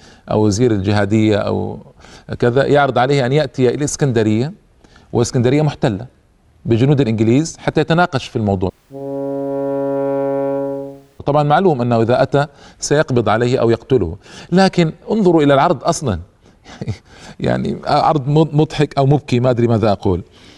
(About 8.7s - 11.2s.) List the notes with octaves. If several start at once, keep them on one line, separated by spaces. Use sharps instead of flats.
C#3